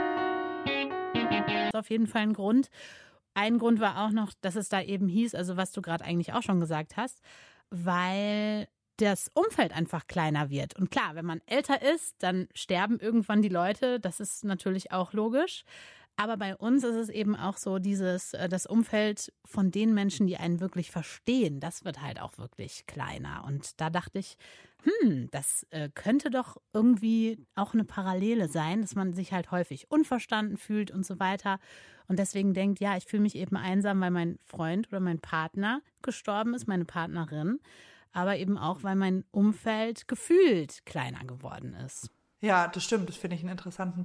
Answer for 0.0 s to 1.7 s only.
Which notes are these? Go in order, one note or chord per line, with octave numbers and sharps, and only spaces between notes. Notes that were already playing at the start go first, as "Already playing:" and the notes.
Already playing: D#4 F4 F#4
F#4
C#4 G#4
F#4
A#3 D#4
F4
G#3 D#4
F4
G#3
F4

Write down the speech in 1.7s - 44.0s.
ist auf jeden Fall ein Grund. ein Grund war auch noch, dass es da eben hieß, also was du gerade eigentlich auch schon gesagt hast, weil das Umfeld einfach kleiner wird. Und klar, wenn man älter ist, dann sterben irgendwann die Leute. Das ist natürlich auch logisch. Aber bei uns ist es eben auch so, dieses, äh, das Umfeld von den Menschen, die einen wirklich verstehen, das wird halt auch wirklich kleiner. Und da dachte ich, hm, das äh, könnte doch irgendwie auch eine Parallele sein, dass man sich halt häufig unverstanden fühlt und so weiter. Und deswegen denkt, ja, ich fühle mich eben einsam, weil mein Freund oder mein Partner gestorben ist, meine Partnerin. Aber eben auch, weil mein Umfeld gefühlt kleiner geworden ist. Ja, das stimmt. Das finde ich einen interessanten